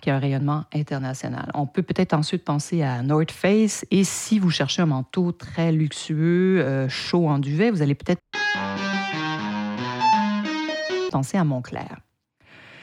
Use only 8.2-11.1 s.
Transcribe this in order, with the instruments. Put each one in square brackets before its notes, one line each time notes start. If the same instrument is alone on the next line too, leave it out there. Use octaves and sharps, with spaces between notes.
[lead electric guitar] G#4
G2
G3
G4
D#3
G#2
B2
A5
G#3
D#4
D#5
F#4